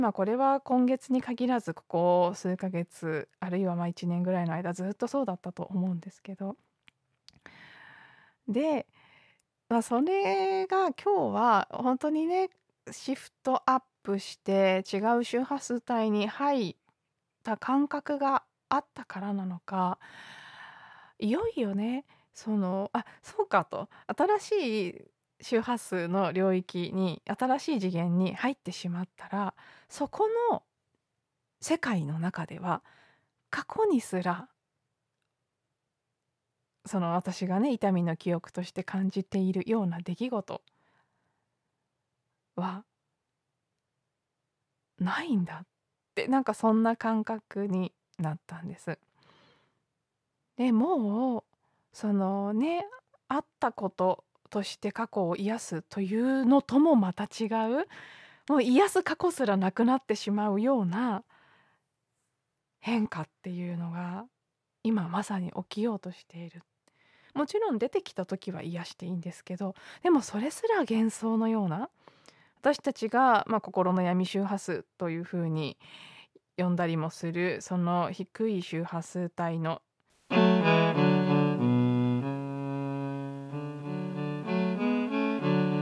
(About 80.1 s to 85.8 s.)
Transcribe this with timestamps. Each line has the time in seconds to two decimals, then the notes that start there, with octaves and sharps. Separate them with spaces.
80.31 F#3 A3
80.63 E3 G#3
80.95 D3 F#3
81.28 D3
81.58 B2
82.23 C#3
83.50 D3
83.82 D3 F#3
84.14 D3
84.46 F#3 A3
84.78 G#3 B3
85.10 A3 C#4
85.41 D3 F#3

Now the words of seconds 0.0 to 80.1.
まあ、これは今月に限らずここ数ヶ月あるいはまあ1年ぐらいの間ずっとそうだったと思うんですけど で、まあ、それが今日は本当にねシフトアップして違う周波数帯に入た感覚があったからなのかいよいよねそのあそうかと新しい周波数の領域に新しい次元に入ってしまったらそこの世界の中では過去にすらその私がね痛みの記憶として感じているような出来事はないんだ。ってなんかそんな感覚になったんです。でもうそのねあったこととして過去を癒すというのともまた違うもう癒す過去すらなくなってしまうような変化っていうのが今まさに起きようとしているもちろん出てきた時は癒していいんですけどでもそれすら幻想のような私たちが、まあ、心の闇周波数というふうに呼んだりもするその低い周波数帯の、